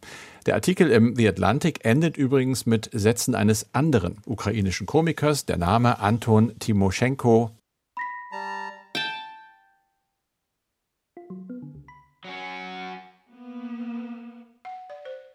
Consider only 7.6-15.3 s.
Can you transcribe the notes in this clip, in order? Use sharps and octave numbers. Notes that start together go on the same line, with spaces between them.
B5 A#6 B6
G3 A5 A#5
G5 A5
F4
F#3
B3
D3
C#2
B5
F#3 C#4
A#3 B3
F#5
D5
C5